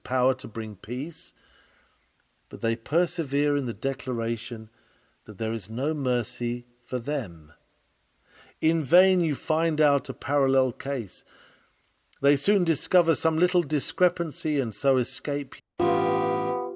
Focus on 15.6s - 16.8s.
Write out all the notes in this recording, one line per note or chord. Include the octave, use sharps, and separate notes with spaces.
A1 G2 B3 F4 G4